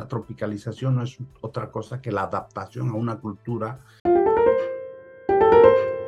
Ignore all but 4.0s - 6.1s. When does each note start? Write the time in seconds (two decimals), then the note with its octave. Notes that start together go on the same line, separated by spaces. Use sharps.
4.05 F4
4.15 G4
4.26 A4
4.37 A#4
4.46 C5
5.29 G4
5.41 A4
5.52 A#4
5.64 C5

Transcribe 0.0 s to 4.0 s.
La tropicalización no es otra cosa que la adaptación a una cultura